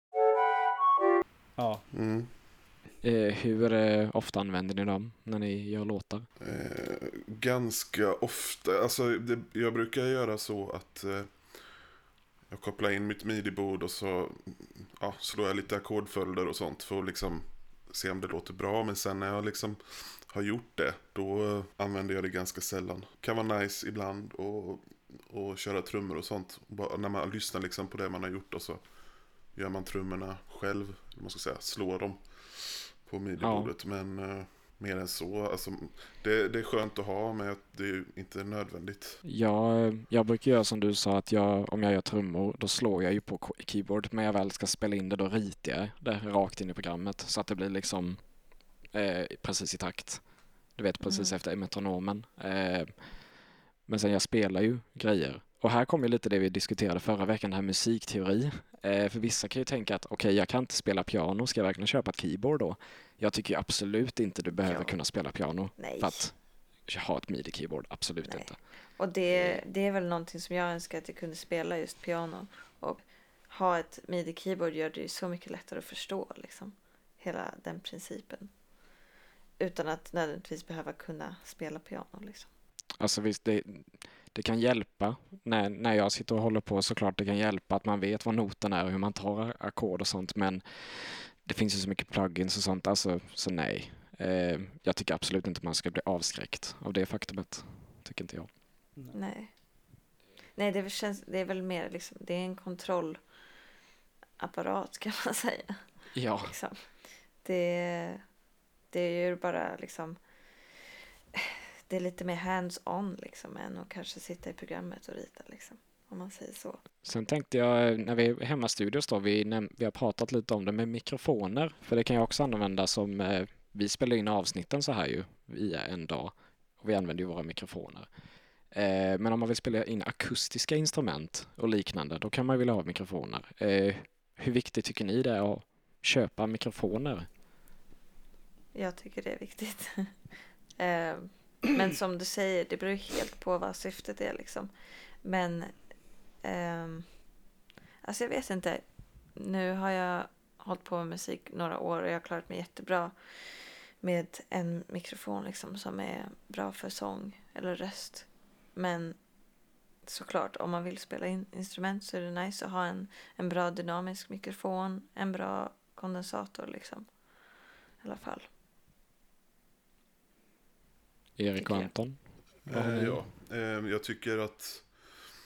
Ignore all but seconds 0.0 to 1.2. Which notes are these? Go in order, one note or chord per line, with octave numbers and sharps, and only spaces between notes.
A4 C#5 F#5
F#5 G5 B5
C#6
F4 G4 D5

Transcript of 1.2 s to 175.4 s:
Ja, Mm. Eh, hur eh, ofta använder ni dem när ni gör låtar? Eh, ganska ofta, alltså det, jag brukar göra så att eh, jag kopplar in mitt midi-bord och så ja, slår jag lite ackordföljder och sånt för att liksom se om det låter bra. Men sen när jag liksom har gjort det, då eh, använder jag det ganska sällan. Kan vara nice ibland och, och köra trummor och sånt. Bara när man lyssnar liksom på det man har gjort och så gör man trummorna själv, man ska säga, slår dem på midi-bordet. Men eh, mer än så, alltså det, det är skönt att ha men det är inte nödvändigt. Jag, jag brukar göra som du sa att jag, om jag gör trummor då slår jag ju på keyboard men jag väl ska spela in det då ritar jag det rakt in i programmet så att det blir liksom eh, precis i takt. Du vet precis Mm. efter metronomen. Eh, men sen jag spelar ju grejer. Och här kommer lite det vi diskuterade förra veckan, det här musikteori. Eh, för vissa kan ju tänka att okej, jag kan inte spela piano, ska jag verkligen köpa ett keyboard då? Jag tycker ju absolut inte du behöver Ja. kunna spela piano Nej. för att ha ett midi-keyboard, absolut Nej. inte. Och det, det är väl någonting som jag önskar att jag kunde spela just piano. Och ha ett midi-keyboard gör det ju så mycket lättare att förstå liksom. Hela den principen. Utan att nödvändigtvis behöva kunna spela piano liksom. Alltså visst, det, det kan hjälpa när, när jag sitter och håller på såklart. Det kan hjälpa att man vet vad noten är och hur man tar ackord och sånt. Men det finns ju så mycket plugins och sånt. Alltså, så nej. Eh, jag tycker absolut inte man ska bli avskräckt av det faktumet. Tycker inte jag. Nej. Nej, det, känns, det är väl mer liksom, det är en kontrollapparat kan man säga. Ja, Liksom. Det, det är ju bara liksom det är lite mer hands-on liksom än att kanske sitta i programmet och rita liksom. Om man säger så. sen tänkte jag när vi är hemma i studios då, vi, vi har pratat lite om det med mikrofoner. För det kan jag också använda som, eh, vi spelar in avsnitten så här ju via en dag. Och vi använder ju våra mikrofoner. Eh, men om man vill spela in akustiska instrument och liknande, då kan man vilja ha mikrofoner. Eh, hur viktigt tycker ni det är att köpa mikrofoner? Jag tycker det är viktigt. Men som du säger, det beror helt på vad syftet är liksom. Men ehm, alltså jag vet inte. Nu har jag hållit på med musik några år och jag har klarat mig jättebra med en mikrofon liksom som är bra för sång eller röst. Men såklart, om man vill spela in instrument så är det nice att ha en, en bra dynamisk mikrofon, en bra kondensator liksom. I alla fall. Erik och. Anton? Eh, ja, eh, jag tycker att